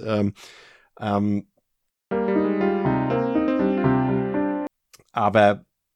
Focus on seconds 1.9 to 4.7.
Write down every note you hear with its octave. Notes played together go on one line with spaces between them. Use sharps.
G3 A#3
G3
D#4
G#3
G3 F4
C3 D#4
A#3 C4
D#4
C4
G3 D4
F4
C3 G4
G3
D4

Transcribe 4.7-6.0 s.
aber